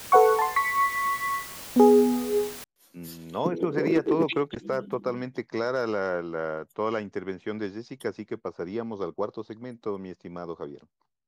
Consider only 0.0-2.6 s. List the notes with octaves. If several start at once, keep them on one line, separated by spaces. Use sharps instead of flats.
A4 B4 F#5 C#6
A5 C6
C#6 B6
B3 G#4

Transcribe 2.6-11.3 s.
Mm, no, eso sería todo. Creo que está totalmente clara la, toda la intervención de Jessica, así que pasaríamos al cuarto segmento, mi estimado Javier.